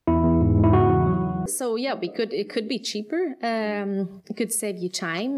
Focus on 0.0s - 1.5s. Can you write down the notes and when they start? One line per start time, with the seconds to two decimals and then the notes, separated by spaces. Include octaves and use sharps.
0.07 E2 E4
0.24 E2
0.41 G#2
0.57 G#2
0.64 E4
0.73 C#3 F#4
0.90 E3
1.06 F#3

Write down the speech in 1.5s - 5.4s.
So yeah, we could, it could be cheaper. Um, it could save you time.